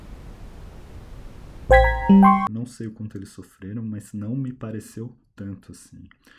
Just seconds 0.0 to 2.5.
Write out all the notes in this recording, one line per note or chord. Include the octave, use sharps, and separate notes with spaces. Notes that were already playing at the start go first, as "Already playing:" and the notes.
A1 C5 G5 G#6 B6
A#5
G3
G5 C6 C#6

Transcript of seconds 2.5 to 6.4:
Não sei o quanto eles sofreram, mas não me pareceu tanto assim.